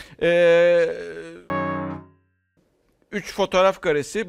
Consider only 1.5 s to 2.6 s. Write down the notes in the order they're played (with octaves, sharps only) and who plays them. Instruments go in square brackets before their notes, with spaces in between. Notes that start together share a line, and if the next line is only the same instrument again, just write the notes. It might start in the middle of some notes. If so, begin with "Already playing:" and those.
Already playing: [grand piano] F#2 D#3 F#3 C#4 G#4 [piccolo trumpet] C#5